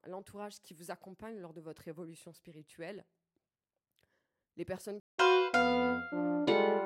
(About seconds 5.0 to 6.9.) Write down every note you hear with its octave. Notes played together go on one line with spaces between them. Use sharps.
F#4 B4 C5 F5
F2 B3 F5
F3 D4
G3 G#3 F4 A4 F#5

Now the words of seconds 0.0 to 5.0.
l'entourage qui vous accompagne lors de votre évolution spirituelle. Les personnes